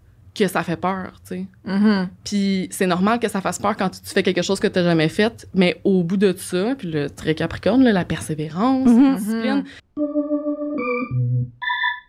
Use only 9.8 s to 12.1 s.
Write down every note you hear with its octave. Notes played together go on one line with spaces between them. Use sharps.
D4
B3 D6
B2
B5 A6